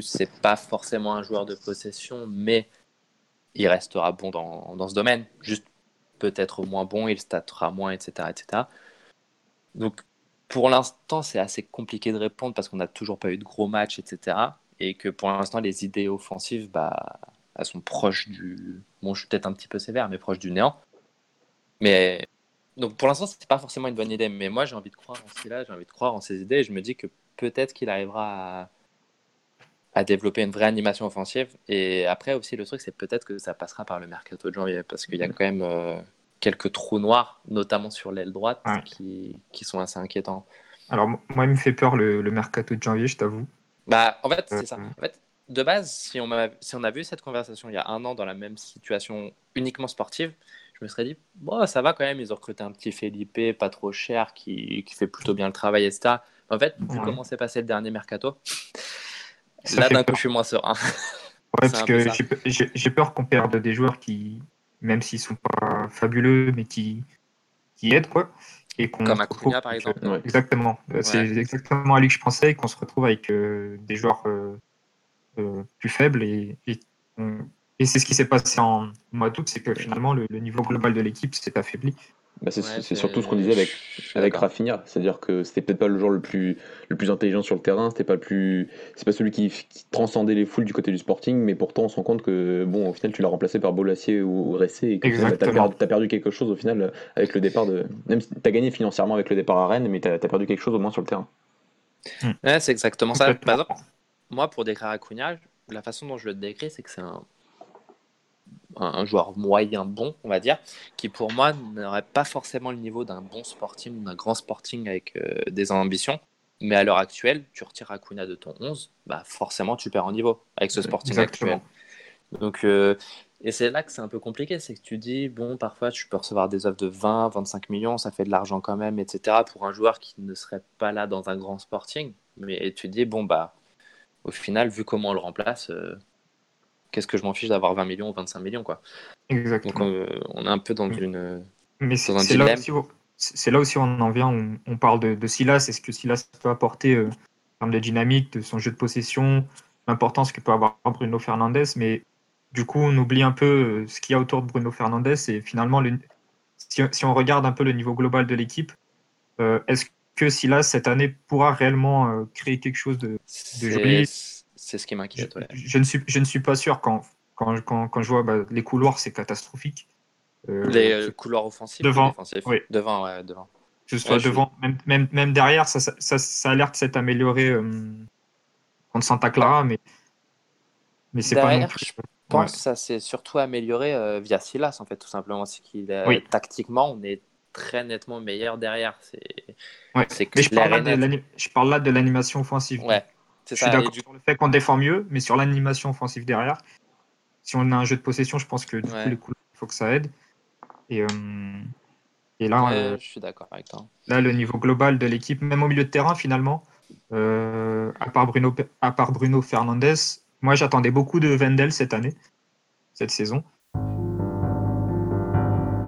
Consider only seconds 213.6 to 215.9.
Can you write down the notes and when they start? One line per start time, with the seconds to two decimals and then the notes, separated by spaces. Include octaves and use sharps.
213.74 G#1
213.97 F3
214.19 G2
214.42 G#1
214.65 G#1
214.88 F3
215.11 G2
215.34 G#1
215.57 G#1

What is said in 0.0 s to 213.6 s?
C'est pas forcément un joueur de possession, mais il restera bon dans, ce domaine. Juste peut-être moins bon, il statera moins, etc. etc. Donc, pour l'instant, c'est assez compliqué de répondre parce qu'on n'a toujours pas eu de gros matchs, etc. Et que pour l'instant, les idées offensives, bah, elles sont proches du. Bon, je suis peut-être un petit peu sévère, mais proches du néant. Mais donc pour l'instant, c'est pas forcément une bonne idée, mais moi j'ai envie de croire en ce qu'il a, j'ai envie de croire en ses idées, et je me dis que peut-être qu'il arrivera à, développer une vraie animation offensive. Et après aussi, le truc, c'est peut-être que ça passera par le mercato de janvier, parce qu'il y a quand même euh, quelques trous noirs, notamment sur l'aile droite, qui, qui, sont assez inquiétants. Alors moi, il me fait peur le, mercato de janvier, je t'avoue. Bah, en fait, c'est ça. En fait, de base, si on, a, si on a vu cette conversation il y a un an dans la même situation uniquement sportive, je me serais dit, bon, ça va quand même, ils ont recruté un petit Felipe, pas trop cher, qui, qui fait plutôt bien le travail, etc. En fait, vu Ouais. comment s'est passé le dernier mercato, Ça là d'un coup, je suis moins serein. Ouais, parce que j'ai pe- j'ai j'ai peur qu'on perde des joueurs qui, même s'ils sont pas fabuleux, mais qui, qui aident, quoi. Et qu'on Comme Acuna, par exemple. euh, Ouais. Exactement. Euh, C'est exactement à lui que je pensais, qu'on se retrouve avec euh, des joueurs euh, plus faibles. Et, et, on- et c'est ce qui s'est passé en mois d'août, c'est que finalement, le, le niveau global de l'équipe s'est affaibli. Bah, c'est Ouais, surtout ce qu'on disait avec, avec. Rafinha, c'est-à-dire que c'était peut-être pas le joueur le plus, le plus intelligent sur le terrain, c'était pas le plus, c'est pas celui qui, qui transcendait les foules du côté du Sporting, mais pourtant on se rend compte que bon, au final tu l'as remplacé par Bolassier ou, ou Ressé et que tu as Exactement. perdu, t'as perdu quelque chose au final avec le départ de, même si t'as gagné financièrement avec le départ à Rennes, mais t'as as perdu quelque chose au moins sur le terrain. Ouais, c'est exactement ça. Par exemple, moi, pour décrire Acuna, la façon dont je le décris, c'est que c'est un, un joueur moyen bon, on va dire, qui pour moi n'aurait pas forcément le niveau d'un bon sporting d'un grand sporting avec euh, des ambitions. Mais à l'heure actuelle, tu retires Acuna de ton 11, bah forcément tu perds en niveau avec ce sporting Exactement. actuel. Donc, euh, et c'est là que c'est un peu compliqué, c'est que tu dis, bon, parfois tu peux recevoir des offres de 20, 25 millions, ça fait de l'argent quand même, etc. pour un joueur qui ne serait pas là dans un grand sporting. Mais tu dis, bon, bah, au final, vu comment on le remplace, euh, qu'est-ce que je m'en fiche d'avoir 20 millions ou 25 millions, quoi. Donc, Exactement. euh, on est un peu dans Mm. une. Mais c'est là, là aussi on en vient, on, on parle de, de Silas, est-ce que Silas peut apporter euh, en termes de dynamique, de son jeu de possession, l'importance que peut avoir Bruno Fernandez, mais du coup on oublie un peu euh, ce qu'il y a autour de Bruno Fernandez et finalement le- si, si on regarde un peu le niveau global de l'équipe, euh, est-ce que Silas cette année pourra réellement euh, créer quelque chose de... C'est joli? C'est ce qui m'inquiète, ouais. je ne, suis, je ne suis pas sûr quand, quand, quand, quand je vois bah, les couloirs, c'est catastrophique. Euh, Les euh, couloirs offensifs Devant, oui. Devant, ouais, devant. que ce soit Ouais, je devant, même, même, même derrière, ça, ça, ça, ça a l'air de s'être amélioré euh, contre Santa Clara, mais, mais c'est pas non plus. je pense que ça s'est surtout amélioré euh, via Silas, en fait, tout simplement. C'est qu'il Oui. tactiquement, on est très nettement meilleur derrière. C'est Ouais. je parle, là de l'animation offensive. Ouais, je suis d'accord du- sur le fait qu'on défend mieux, mais sur l'animation offensive derrière, si on a un jeu de possession, je pense que du Ouais. coup, les coups, il faut que ça aide. Et, euh, et là, Ouais, euh, je suis d'accord avec toi. là, le niveau global de l'équipe, même au milieu de terrain, finalement, euh, à, part Bruno, à part Bruno Fernandez, moi j'attendais beaucoup de Wendel cette année, cette saison.